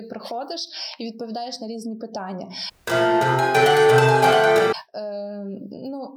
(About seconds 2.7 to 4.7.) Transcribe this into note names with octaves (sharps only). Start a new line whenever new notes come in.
A#2 F3 A3
C3 F3
G#5
D3 F#3 A3 G5
F#5
G5
C3 D#3
A5
G#5
D3 F3 A3 G5
F#5
G5
A#2 G3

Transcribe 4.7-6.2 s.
Е, ну,